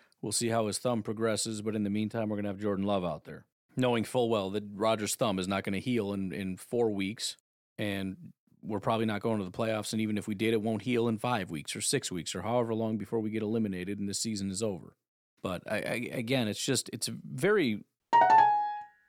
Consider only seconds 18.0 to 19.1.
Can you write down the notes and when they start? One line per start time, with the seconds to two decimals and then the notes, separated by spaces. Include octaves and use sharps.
18.13 A#5
18.21 F#5
18.30 A5
18.38 G#5